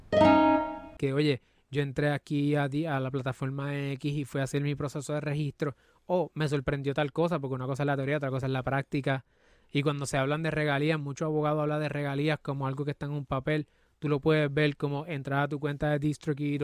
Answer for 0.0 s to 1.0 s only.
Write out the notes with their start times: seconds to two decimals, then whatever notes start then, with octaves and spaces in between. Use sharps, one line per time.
0.12 D#5
0.17 E5
0.21 D#4
0.25 C#4